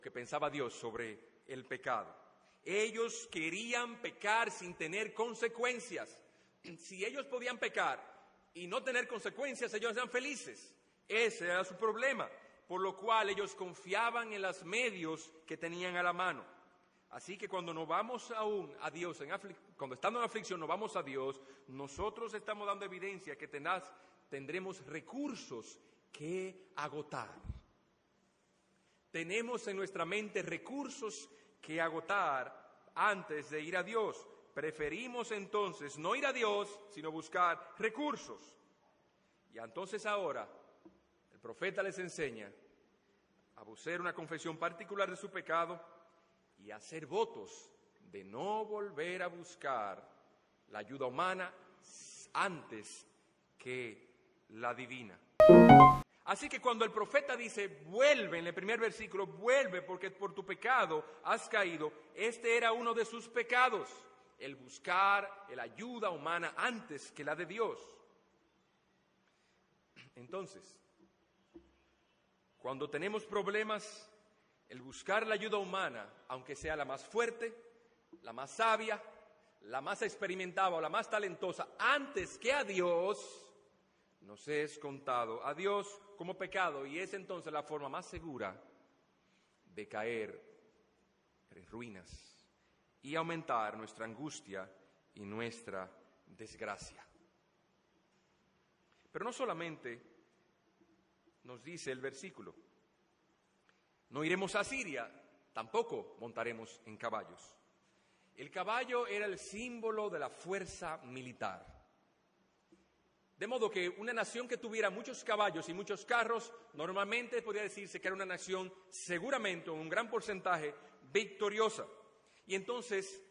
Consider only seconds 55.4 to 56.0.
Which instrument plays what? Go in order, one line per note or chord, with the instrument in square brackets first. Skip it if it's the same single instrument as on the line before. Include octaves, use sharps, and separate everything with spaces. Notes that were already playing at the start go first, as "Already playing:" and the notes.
Already playing: [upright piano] D#5
[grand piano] F3 A#3
[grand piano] C#3 [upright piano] F#5
[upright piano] C6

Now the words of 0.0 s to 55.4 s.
que pensaba Dios sobre el pecado. Ellos querían pecar sin tener consecuencias. Si ellos podían pecar y no tener consecuencias, ellos eran felices. Ese era su problema, por lo cual ellos confiaban en los medios que tenían a la mano. Así que cuando nos vamos aún a Dios, cuando estamos en aflicción, nos vamos a Dios, nosotros estamos dando evidencia que tendremos recursos que agotar. Tenemos en nuestra mente recursos que agotar antes de ir a Dios. Preferimos entonces no ir a Dios, sino buscar recursos. Y entonces ahora el profeta les enseña a hacer una confesión particular de su pecado y hacer votos de no volver a buscar la ayuda humana antes que la divina.